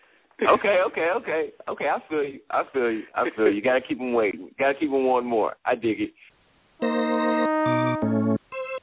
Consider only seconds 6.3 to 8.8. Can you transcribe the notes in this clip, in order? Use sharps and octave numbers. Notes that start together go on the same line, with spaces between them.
A#3 D#4 C5 A#6
B2 D6
A2 A3 C#4
C5 E6